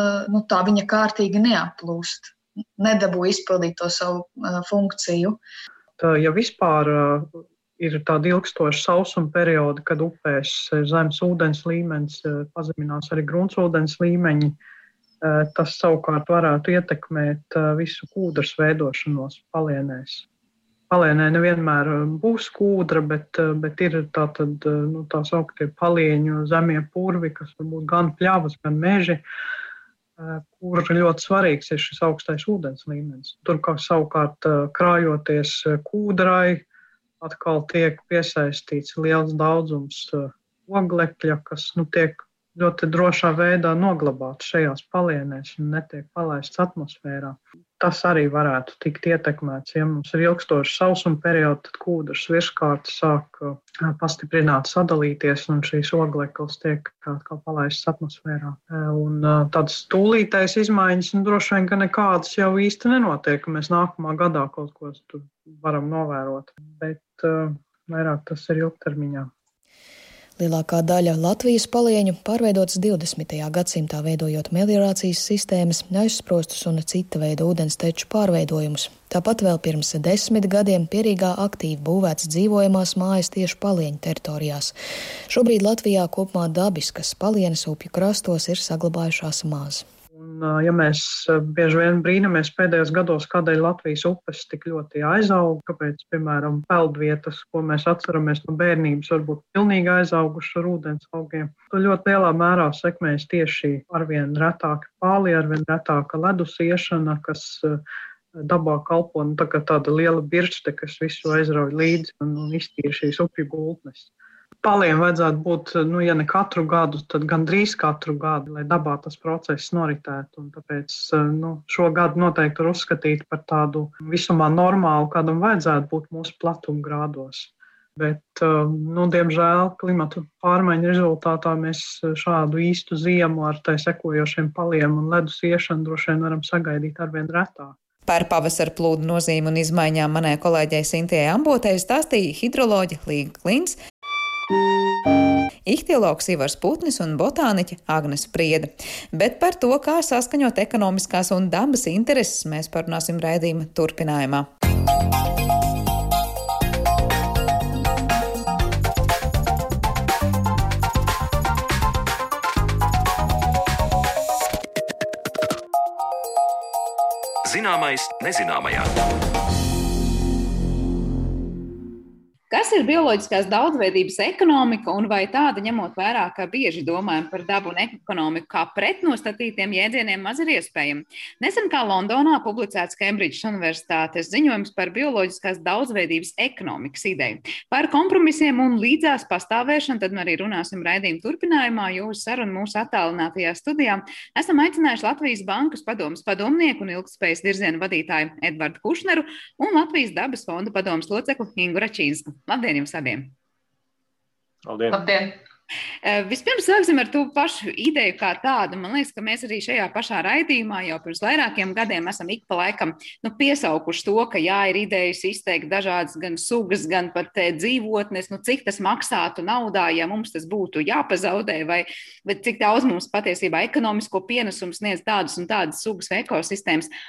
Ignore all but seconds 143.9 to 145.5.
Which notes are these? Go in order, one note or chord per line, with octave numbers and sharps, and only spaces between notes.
D6
G3 A#5
C#2 F#2 D#5 G5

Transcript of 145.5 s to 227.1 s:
ihtiologs Ivars Putnis un botāniķe Agnes Prieda. Bet par to, kā saskaņot ekonomiskās un dabas intereses, mēs parunāsim raidījuma turpinājumā. Zināmais nezināmajā. Kas ir bioloģiskās daudzveidības ekonomika un vai tāda, ņemot vērā, ka bieži domājam par dabu un ekonomiku kā pretnostatītiem jēdzieniem, maz ir iespējami? Nesen kā Londonā publicēts Kembridžas Universitātes ziņojums par bioloģiskās daudzveidības ekonomikas ideju. Par kompromisiem un līdzās pastāvēšanu tad arī runāsim raidījuma turpinājumā, jo uz sarunu mūsu attālinātajā studijā esam aicinājuši Latvijas Bankas padomus padomnieku un ilgspējas virzienu vadītāju Edvardu Kušneru un Latvijas dabas fonda padomus locekli Ingu Račīnsku. Labdien jums abiem! Labdien! Labdien. Eh, vispirms sāksim ar to pašu ideju kā tādu. Man liekas, ka mēs arī šajā pašā raidījumā jau pirms vairākiem gadiem esam ik pa laikam nu, piesaukuši to, ka jā, ir idejas izteikt dažādas gan sugas, gan pat eh, dzīvotnes, nu, cik tas maksātu naudā, ja mums tas būtu jāpazaudē, vai, vai cik daudz mums patiesībā ekonomisko pienesumu sniedz tādas un tādas sugas vai ekosistēmas.